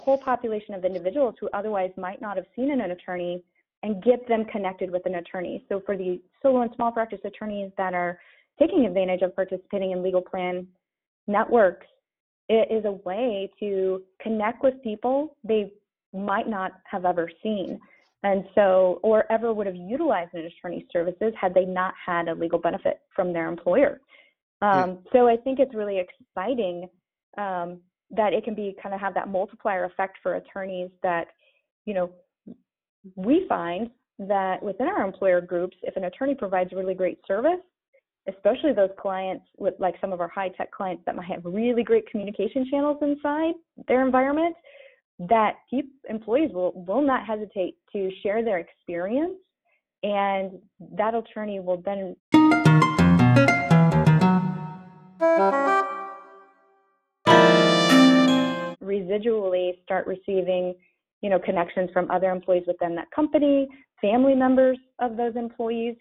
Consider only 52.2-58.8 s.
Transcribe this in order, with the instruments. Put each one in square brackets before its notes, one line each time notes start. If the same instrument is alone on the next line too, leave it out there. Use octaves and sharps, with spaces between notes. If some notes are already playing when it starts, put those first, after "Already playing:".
[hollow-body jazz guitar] D#4
F5
D#3
C6
F2
B2
C#4
F5
E3
D#2
D#3
F#3
[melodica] E4
G3
C#4
G4
[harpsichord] D#3 G#3 A#3 [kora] F3 E4 [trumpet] D5
[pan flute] C4
[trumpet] C5 [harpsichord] G#5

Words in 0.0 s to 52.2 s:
whole population of individuals who otherwise might not have seen an attorney and get them connected with an attorney. So for the solo and small practice attorneys that are taking advantage of participating in legal plan networks, it is a way to connect with people they might not have ever seen. And so, or ever would have utilized an attorney's services had they not had a legal benefit from their employer. Um, yeah. So I think it's really exciting um, that it can be kind of have that multiplier effect for attorneys that, you know, we find that within our employer groups, if an attorney provides really great service, especially those clients with like some of our high tech clients that might have really great communication channels inside their environment, that employees will, will not hesitate to share their experience. And that attorney will then